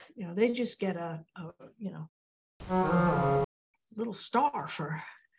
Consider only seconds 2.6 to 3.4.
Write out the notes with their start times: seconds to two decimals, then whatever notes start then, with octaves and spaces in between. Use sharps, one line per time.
2.69 F#3
2.84 D#3
2.90 F3
3.13 C#3